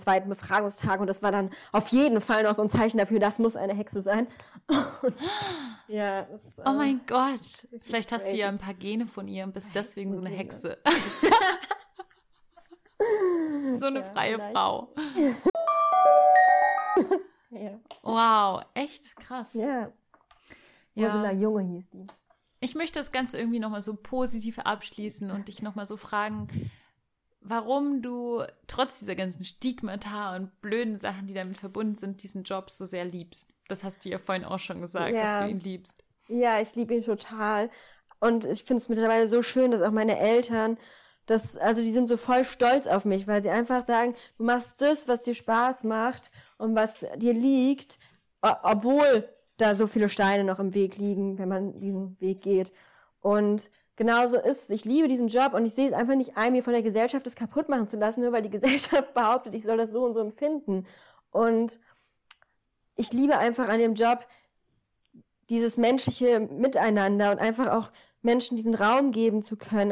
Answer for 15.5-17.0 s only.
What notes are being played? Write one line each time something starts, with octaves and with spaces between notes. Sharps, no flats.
E5
D6
E5
F#5
D5
F#5
A#6
G5
G#5
D#6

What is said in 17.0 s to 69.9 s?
Ja, Wow, echt krass. ja. Ja. Ursula Junge hieß die. Ich möchte das Ganze irgendwie nochmal so positiv abschließen und dich nochmal so fragen, warum du trotz dieser ganzen Stigmata und blöden Sachen, die damit verbunden sind, diesen Job so sehr liebst. Das hast du ja vorhin auch schon gesagt, Ja. dass du ihn liebst. Ja, ich liebe ihn total. Und ich finde es mittlerweile so schön, dass auch meine Eltern, das, also die sind so voll stolz auf mich, weil sie einfach sagen, du machst das, was dir Spaß macht und was dir liegt, obwohl da so viele Steine noch im Weg liegen, wenn man diesen Weg geht. Und genauso ist es. Ich liebe diesen Job und ich sehe es einfach nicht ein, mir von der Gesellschaft das kaputt machen zu lassen, nur weil die Gesellschaft behauptet, ich soll das so und so empfinden. Und ich liebe einfach an dem Job, dieses menschliche Miteinander und einfach auch Menschen diesen Raum geben zu können.